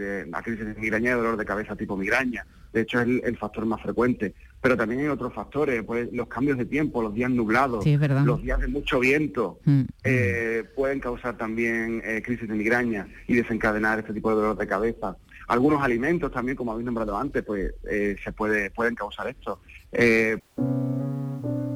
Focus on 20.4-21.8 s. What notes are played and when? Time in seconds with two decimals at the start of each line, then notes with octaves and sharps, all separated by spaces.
20.58 C3 B3 C#4
21.00 C#3
21.43 B2 C4 D4